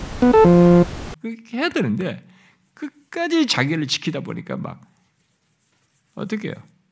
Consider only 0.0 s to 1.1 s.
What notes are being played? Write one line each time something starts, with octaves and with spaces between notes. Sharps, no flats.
B3
A4
F3